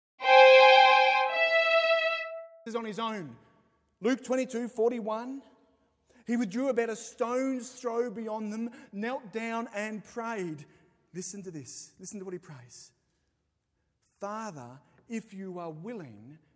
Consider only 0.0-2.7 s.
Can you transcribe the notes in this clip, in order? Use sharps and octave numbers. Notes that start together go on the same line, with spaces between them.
C5 G5 G#5
E5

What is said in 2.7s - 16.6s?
is on his own. Luke 22 41. He withdrew about a stone's throw beyond them, knelt down and prayed. Listen to this. Listen to what he prays. Father, if you are willing,